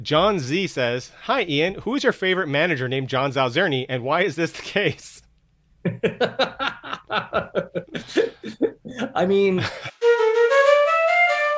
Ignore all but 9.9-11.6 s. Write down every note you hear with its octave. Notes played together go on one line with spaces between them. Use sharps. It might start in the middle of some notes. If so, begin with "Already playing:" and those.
A#4
A4
A#4
C#5
D5
E5
F5
D5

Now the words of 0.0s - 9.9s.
John Z says, "Hi, Ian. Who is your favorite manager named John Zaozirny, and why is this the case?" I mean,